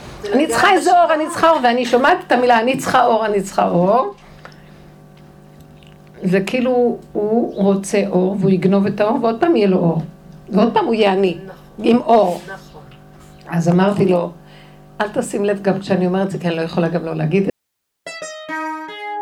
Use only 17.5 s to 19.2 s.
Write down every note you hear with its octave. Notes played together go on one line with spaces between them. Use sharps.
E5
D#5
D#4
G#4